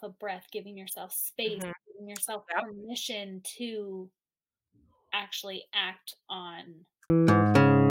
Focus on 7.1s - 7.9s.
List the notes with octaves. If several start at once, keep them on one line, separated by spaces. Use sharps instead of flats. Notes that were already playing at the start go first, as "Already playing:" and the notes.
Already playing: E3
G#2
C#3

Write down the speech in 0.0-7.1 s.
a breath giving yourself space Mhm. giving yourself Yep. permission to actually act on